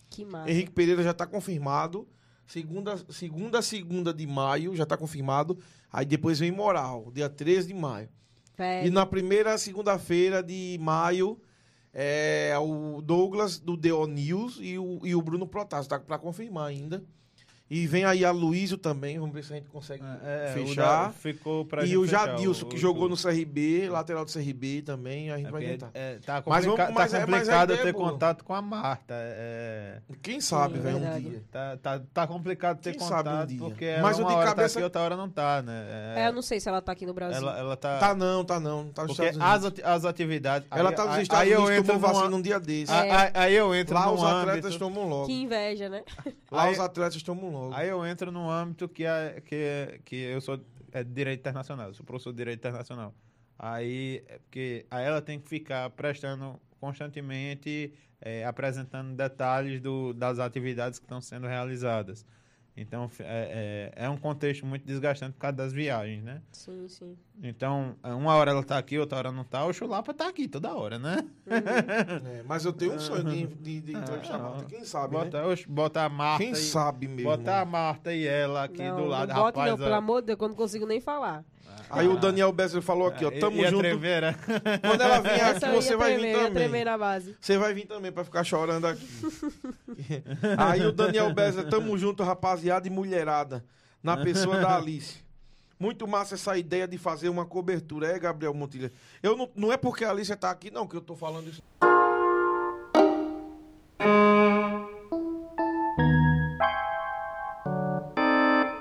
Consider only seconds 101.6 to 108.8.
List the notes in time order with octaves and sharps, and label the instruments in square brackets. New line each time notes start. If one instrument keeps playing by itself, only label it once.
[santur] D4 F4 G#4 A#4
[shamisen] D#4 F4 G4
[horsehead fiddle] G#3
[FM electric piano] E4
E4 A5
D#2 D#3 B3 A#5 G#6
E5 G5 G#5 C6 C#6 G6
[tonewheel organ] D3 F#3
C4 D#4 A4 D5